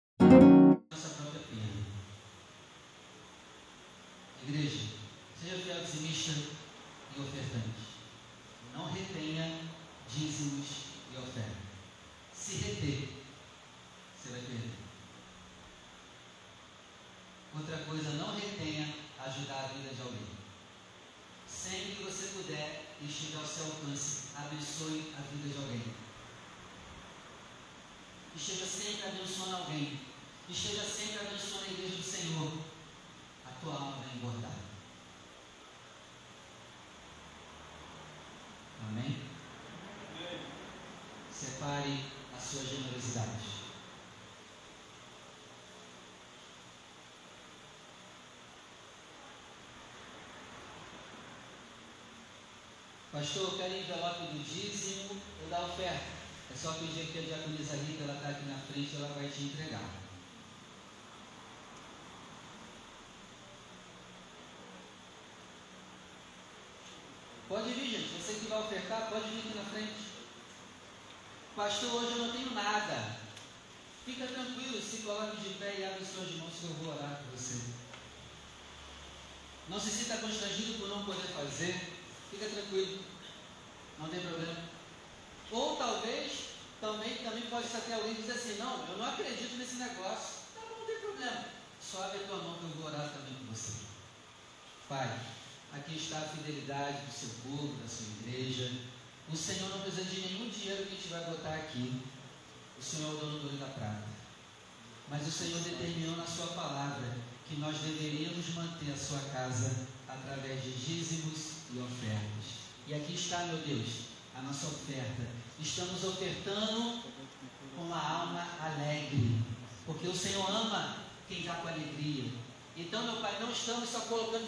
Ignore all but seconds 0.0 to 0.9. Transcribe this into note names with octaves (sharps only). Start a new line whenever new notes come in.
D#3 F#3 A#3 C#4
C4
C#4